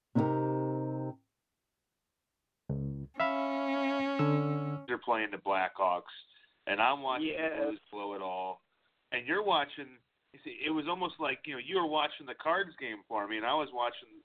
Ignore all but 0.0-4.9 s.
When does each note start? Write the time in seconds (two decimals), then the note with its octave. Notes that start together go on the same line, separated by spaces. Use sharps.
0.15 C3 C4 D#4 E4 G4 A#4
2.69 C#2
3.20 C#4 E5 F5 B5
4.19 D3 E6